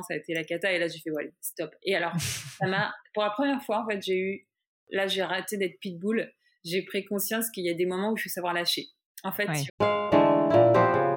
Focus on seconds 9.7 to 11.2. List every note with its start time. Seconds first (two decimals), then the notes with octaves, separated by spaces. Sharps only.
9.80 G#3 F5
10.12 D3 E3 G#3 A3
10.50 A#2 A#3 E4
10.74 F3 B3 C4 G4
10.94 C#3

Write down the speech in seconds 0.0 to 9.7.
ça a été la cata, et là, j'ai fait, voilà, stop. Et alors, ça m'a, pour la première fois, en fait, j'ai eu, là, j'ai raté d'être pitbull, j'ai pris conscience qu'il y a des moments où il faut savoir lâcher. En fait, tu